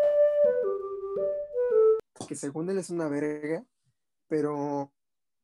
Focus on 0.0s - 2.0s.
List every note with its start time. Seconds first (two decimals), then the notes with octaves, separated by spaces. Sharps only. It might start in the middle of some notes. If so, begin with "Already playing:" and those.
Already playing: D5
0.45 B4
0.64 G4
0.81 G4
1.00 G4
1.17 D5
1.54 B4
1.72 A4